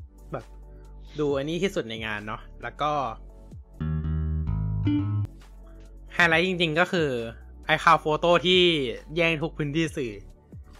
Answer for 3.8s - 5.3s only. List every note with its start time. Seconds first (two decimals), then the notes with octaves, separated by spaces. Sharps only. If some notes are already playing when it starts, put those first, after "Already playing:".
3.81 D#2
4.04 D#2
4.47 G#1
4.85 A2 D4
4.99 G#2